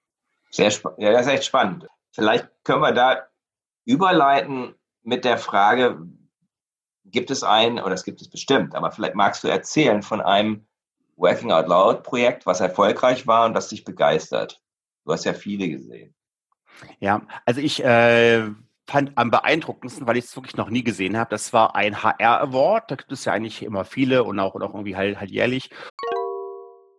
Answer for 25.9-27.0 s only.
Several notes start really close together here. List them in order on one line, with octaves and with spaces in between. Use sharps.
C#6 A#4 F5 G4 B5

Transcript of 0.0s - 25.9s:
Sehr spannend. Ja, das ist echt spannend. Vielleicht können wir da überleiten mit der Frage, gibt es ein, oder es gibt es bestimmt, aber vielleicht magst du erzählen von einem Working Out Loud Projekt, was erfolgreich war und das dich begeistert. Du hast ja viele gesehen. Ja, also ich äh, fand am beeindruckendsten, weil ich es wirklich noch nie gesehen habe. Das war ein HR Award. Da gibt es ja eigentlich immer viele und auch, und auch irgendwie halt, halt jährlich.